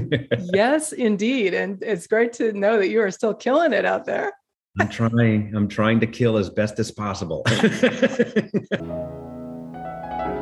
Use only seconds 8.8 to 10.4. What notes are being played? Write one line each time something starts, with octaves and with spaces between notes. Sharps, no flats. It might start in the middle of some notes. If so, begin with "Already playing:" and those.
Already playing: E2 C#3 E3 E5
D#5
F#5
E5
G#5
F#5
E5
C#3 F#3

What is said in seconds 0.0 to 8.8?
yes, indeed. And it's great to know that you are still killing it out there. I'm trying. I'm trying to kill as best as possible.